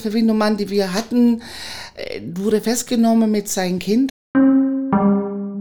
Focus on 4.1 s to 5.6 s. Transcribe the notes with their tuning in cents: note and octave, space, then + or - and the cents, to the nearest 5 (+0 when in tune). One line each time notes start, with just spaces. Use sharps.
C4 +45
G3 +40